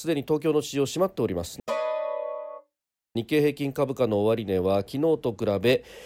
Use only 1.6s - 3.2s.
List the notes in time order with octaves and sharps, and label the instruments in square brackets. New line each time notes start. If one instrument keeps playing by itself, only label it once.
[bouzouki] D4 B4 C#5 D#5